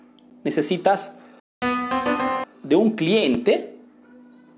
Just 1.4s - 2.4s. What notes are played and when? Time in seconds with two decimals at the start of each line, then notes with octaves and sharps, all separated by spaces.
1.62 B3
1.91 C4
2.06 B3 D4
2.20 C4